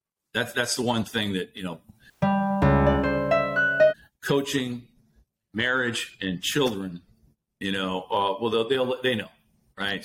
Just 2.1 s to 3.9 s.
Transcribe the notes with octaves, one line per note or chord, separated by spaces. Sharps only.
G3
C#2
D5
C5
E5
F#6
D#5